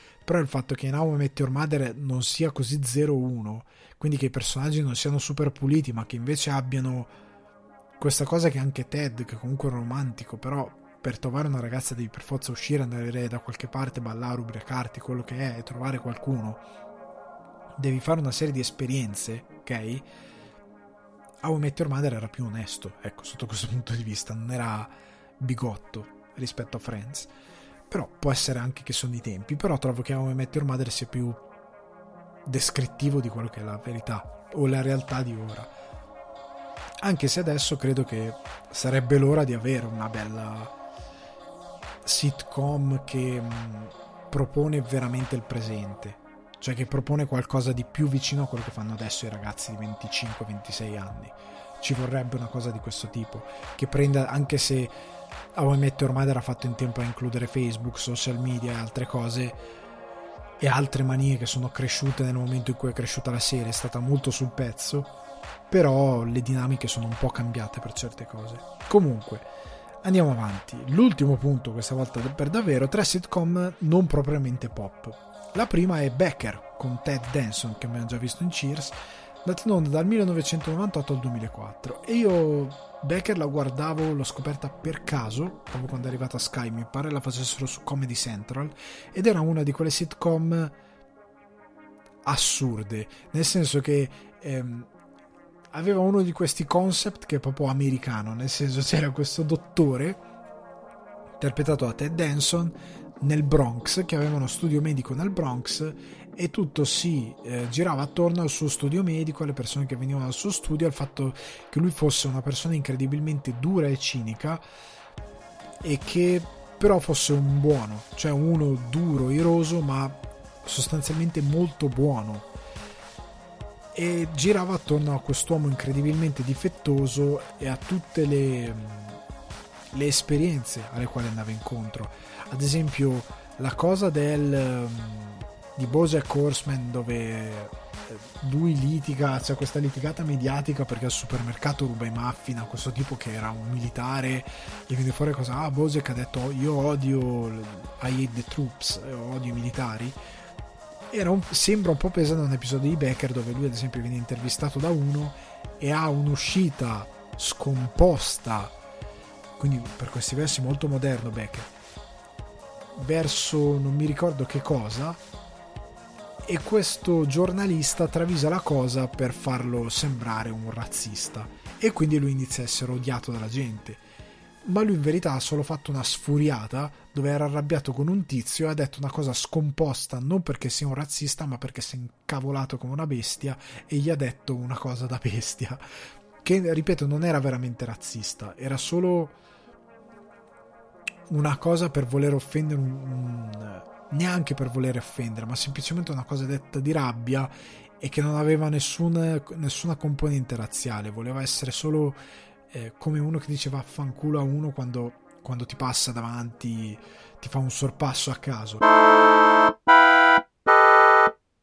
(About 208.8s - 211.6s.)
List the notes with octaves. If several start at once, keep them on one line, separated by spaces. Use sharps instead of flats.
A3 D#4 E4 A4 C5 C6
E4 B4 F5 G5 B5
G4 A4 B4 D#5